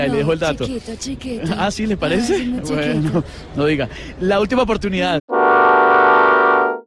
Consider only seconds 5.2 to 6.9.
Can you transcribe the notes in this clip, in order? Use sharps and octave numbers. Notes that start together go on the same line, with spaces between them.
A3 B3 D4 F#4 G4 A#4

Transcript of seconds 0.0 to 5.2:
ahí no, le dejo el dato. Chiquito, chiquito. Ah, ¿sí le parece? Ah, sí, bueno, no diga. La última oportunidad.